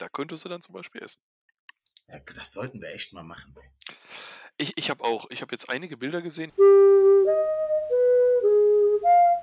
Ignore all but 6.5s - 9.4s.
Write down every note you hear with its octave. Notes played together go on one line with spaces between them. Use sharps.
G4
D#5
B4
G#4
F5